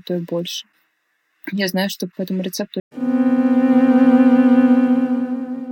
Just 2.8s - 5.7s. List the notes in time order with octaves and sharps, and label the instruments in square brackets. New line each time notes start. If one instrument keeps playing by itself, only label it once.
[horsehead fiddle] B3 C4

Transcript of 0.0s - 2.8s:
то и больше. Я знаю, что по этому рецепту